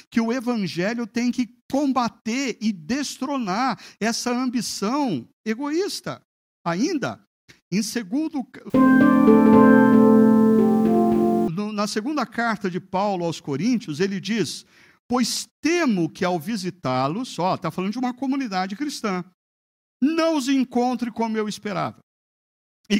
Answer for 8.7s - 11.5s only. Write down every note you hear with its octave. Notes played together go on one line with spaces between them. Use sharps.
F3 A3 C4 D4 C5
D4 D5
A3 A4
A4
C3 A3 C4 C5
A3 A4
F3 C4
G4
F4
F3 D4 F4